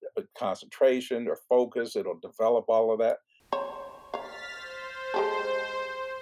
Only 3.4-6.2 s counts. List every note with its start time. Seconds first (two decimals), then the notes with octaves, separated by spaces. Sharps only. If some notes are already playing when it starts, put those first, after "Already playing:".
3.52 C5 C#5
4.14 C#5 F5 F6 A6 B6
4.52 C5
5.14 G#3 G4 A4